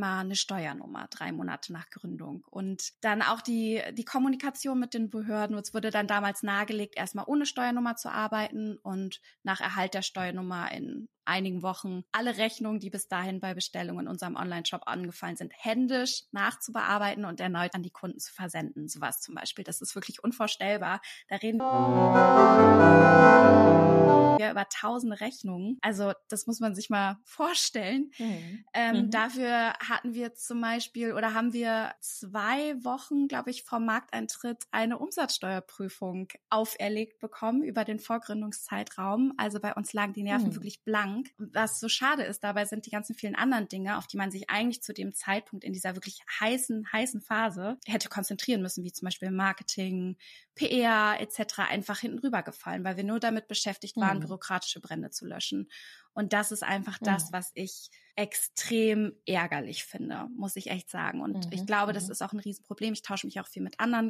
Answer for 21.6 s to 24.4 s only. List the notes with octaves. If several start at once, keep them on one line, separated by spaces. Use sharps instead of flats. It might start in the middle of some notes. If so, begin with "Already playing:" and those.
Already playing: C4
B2
F#3
C4 B4
A3 G4
G2 A4
E3 B4
C4
A3
G2
E3
C3
D4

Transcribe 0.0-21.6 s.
mal eine Steuernummer drei Monate nach Gründung. Und dann auch die, die Kommunikation mit den Behörden. Es wurde dann damals nahegelegt, erstmal ohne Steuernummer zu arbeiten und nach Erhalt der Steuernummer in einigen Wochen alle Rechnungen, die bis dahin bei Bestellungen in unserem Online-Shop angefallen sind, händisch nachzubearbeiten und erneut an die Kunden zu versenden. Sowas zum Beispiel. Das ist wirklich unvorstellbar. Da reden